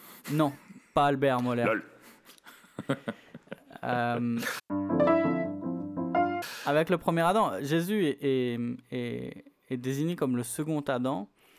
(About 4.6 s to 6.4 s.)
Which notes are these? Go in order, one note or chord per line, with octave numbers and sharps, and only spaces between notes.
G2
D3 F3 C4 E4
D5
G2 E4 E5
D3 F3 C4 E4
G2
F3 C4 E4
G2
F3 C4 E4
G2 F4 F5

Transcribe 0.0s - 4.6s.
Non, pas Albert Molaire. Euh,